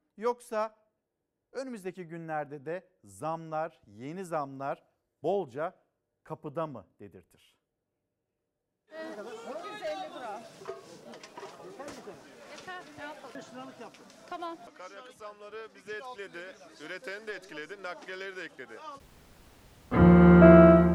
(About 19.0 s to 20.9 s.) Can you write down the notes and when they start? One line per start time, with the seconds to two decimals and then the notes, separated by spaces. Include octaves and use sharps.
19.91 D#2 F3
20.42 E4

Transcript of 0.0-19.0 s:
yoksa önümüzdeki günlerde de zamlar, yeni zamlar bolca kapıda mı dedirtir? 150 ne yapalım? Tamam. Akaryakıt zamları bizi etkiledi, üreteni de etkiledi, nakliyeleri de ekledi.